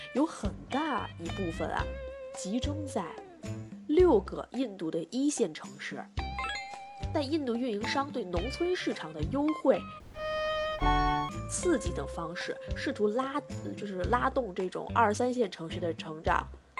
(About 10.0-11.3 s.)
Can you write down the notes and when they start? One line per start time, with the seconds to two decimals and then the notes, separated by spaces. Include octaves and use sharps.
10.17 D#5
10.82 F1 D3 F#4 A5 C#6